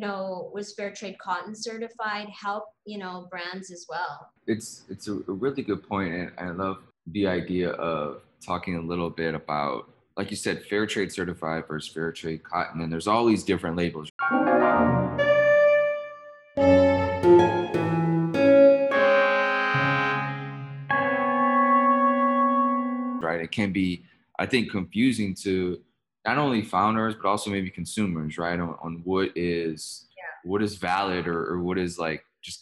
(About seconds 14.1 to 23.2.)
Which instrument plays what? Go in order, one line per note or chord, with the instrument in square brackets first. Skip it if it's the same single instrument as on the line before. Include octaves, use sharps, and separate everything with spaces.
[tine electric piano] G5 C#6 F6
B3 C4 D4 D#4
F#4 C5 D5 F5 G#5
D#5 F#5 A#5 C6 D6 F6
E2 A#3 D4
C3 F#3 D4
[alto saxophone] D5
[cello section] F#2 A4 [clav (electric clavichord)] C#4
[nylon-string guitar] F3
G#5
E3
C#4
[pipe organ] G#3 C4 [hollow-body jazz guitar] C#5
[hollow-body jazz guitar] C#3
[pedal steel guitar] B3 C4 G#5 [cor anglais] C#5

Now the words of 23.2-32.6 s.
right it can be i think confusing to not only founders but also maybe consumers right on, on what is yeah. what is valid or, or what is like just